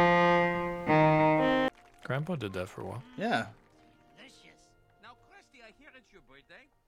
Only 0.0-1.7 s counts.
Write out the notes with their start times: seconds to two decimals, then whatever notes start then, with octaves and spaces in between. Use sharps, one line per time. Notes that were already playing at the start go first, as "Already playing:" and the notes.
Already playing: F3
0.87 D#3
1.37 C4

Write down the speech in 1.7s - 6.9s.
Grandpa did that for a while. Yeah. Delicious. Now, Krusty, I hear it's your birthday,